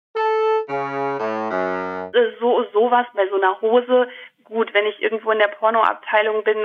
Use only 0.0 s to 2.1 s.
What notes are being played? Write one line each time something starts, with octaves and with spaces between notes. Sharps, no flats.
A4
C#3
A2
F#2